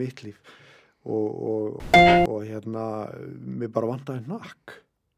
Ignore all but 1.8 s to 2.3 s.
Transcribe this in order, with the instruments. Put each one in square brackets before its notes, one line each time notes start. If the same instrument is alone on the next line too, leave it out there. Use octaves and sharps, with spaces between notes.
[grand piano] F3 [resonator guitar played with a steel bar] F5